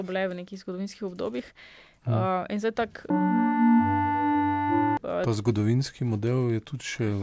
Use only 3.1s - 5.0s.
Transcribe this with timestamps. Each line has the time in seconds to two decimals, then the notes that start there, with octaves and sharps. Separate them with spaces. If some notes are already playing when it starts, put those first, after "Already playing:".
Already playing: F#3 D4
3.25 A#3
3.52 A#3
3.80 G2
4.07 G2
4.35 G2
4.63 A2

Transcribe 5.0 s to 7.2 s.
uh, Ta zgodovinski model je tudi še